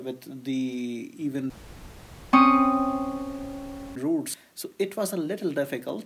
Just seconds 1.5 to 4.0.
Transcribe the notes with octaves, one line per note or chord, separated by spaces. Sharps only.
C4 C#4 C#6 D#6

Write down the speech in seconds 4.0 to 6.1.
roots, so it was a little difficult.